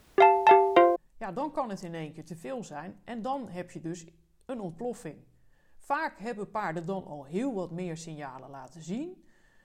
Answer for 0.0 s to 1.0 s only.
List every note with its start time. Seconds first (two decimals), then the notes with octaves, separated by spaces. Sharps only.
0.18 G4 F5 A5
0.47 G4 F5 A5
0.76 F4 C5 F5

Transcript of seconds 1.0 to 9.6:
ja, dan kan het in één keer te veel zijn en dan heb je dus een ontploffing. Vaak hebben paarden dan al heel wat meer signalen laten zien.